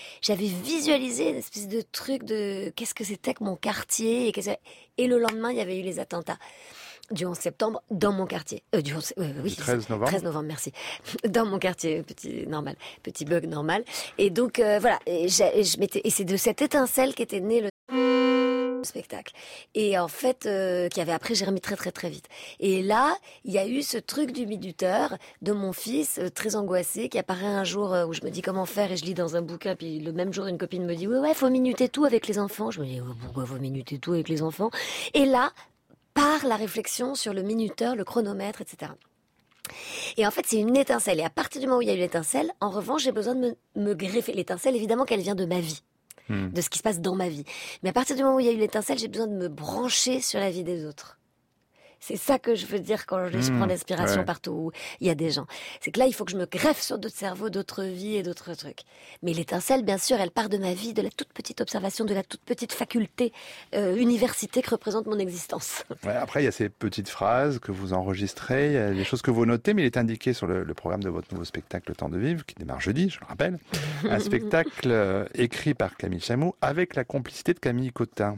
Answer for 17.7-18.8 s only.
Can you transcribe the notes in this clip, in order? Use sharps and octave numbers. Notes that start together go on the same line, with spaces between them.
C4 B4